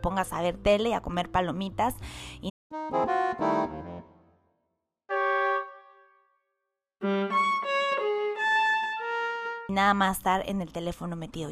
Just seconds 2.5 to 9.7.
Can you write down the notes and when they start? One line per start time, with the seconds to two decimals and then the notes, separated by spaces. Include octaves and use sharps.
2.72 D#4
2.92 D#3 F3 C4 E4 G#4
3.07 F4 F#4
3.40 D#3 G3 A3 D#4 E4
3.66 D#2
3.81 F2
5.10 G4 C#5
7.02 G3
7.33 C#6
7.66 C#5
8.00 G#4
8.38 A5
9.00 A#4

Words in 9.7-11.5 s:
nada más estar en el teléfono metido.